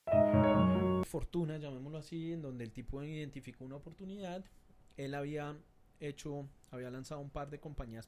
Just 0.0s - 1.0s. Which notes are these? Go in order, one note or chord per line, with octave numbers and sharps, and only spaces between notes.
E5
G#2 D#5
G#2 C#5
C#5
F#2 C#5
F#3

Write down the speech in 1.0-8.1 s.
fortuna, llamémoslo así, en donde el tipo identificó una oportunidad. Él había hecho, había lanzado un par de compañías